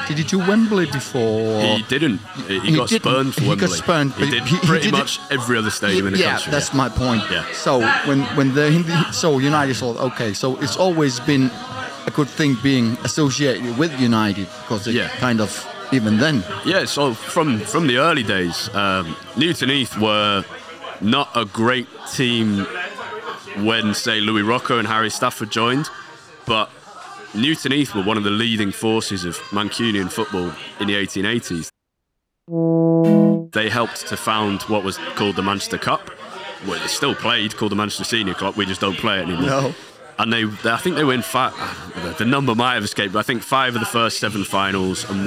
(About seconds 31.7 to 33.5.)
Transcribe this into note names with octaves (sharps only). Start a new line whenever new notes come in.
E3
G#3